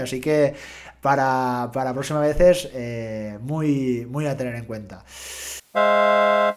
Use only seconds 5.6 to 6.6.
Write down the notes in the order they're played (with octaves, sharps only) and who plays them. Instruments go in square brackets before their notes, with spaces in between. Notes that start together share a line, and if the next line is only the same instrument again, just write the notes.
[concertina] G#3 C5 E5 F5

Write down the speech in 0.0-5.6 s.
así que para, para próximas veces, eh, muy, muy a tener en cuenta.